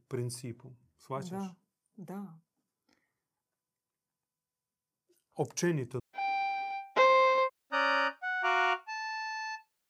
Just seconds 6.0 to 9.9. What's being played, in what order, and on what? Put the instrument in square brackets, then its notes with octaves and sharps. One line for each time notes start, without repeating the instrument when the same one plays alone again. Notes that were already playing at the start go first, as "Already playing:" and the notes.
[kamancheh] G5
C5
[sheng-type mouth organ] C#4 D5 A#5 D#6 F#6 G6
F#5
F#4 F5 A#5 D6 F#6
A5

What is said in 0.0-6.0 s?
principu. Svaćaš? Da, da. Općenito